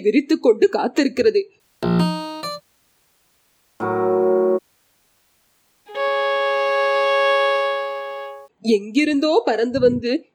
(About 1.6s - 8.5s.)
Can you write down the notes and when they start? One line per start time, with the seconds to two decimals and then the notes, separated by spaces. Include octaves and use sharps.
1.83 A#1
2.00 D#4
2.43 D5
3.80 A2 F#3 A#4
5.92 G#4 C#5